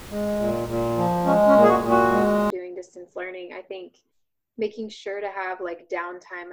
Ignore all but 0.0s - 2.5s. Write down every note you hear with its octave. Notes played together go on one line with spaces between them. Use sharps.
G#3
A#2
A#2
F3
G#3 C#4
C#4
A#2
G#4
F#4
A#2
F#4
G#3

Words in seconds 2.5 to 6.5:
doing distance learning, I think making sure to have like downtime.